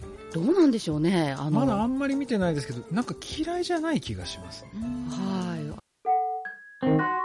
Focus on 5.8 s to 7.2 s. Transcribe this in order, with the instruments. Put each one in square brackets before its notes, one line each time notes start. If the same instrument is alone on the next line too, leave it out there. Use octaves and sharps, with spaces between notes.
[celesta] A4 F#5
G#6
[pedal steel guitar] D#3 C4
[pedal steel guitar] F#4 [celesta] C6 F#6 A#6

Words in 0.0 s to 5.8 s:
どうなんでしょうね？あのまだあんまり見てないですけど、なんか嫌いじゃない気がします、ね、はい。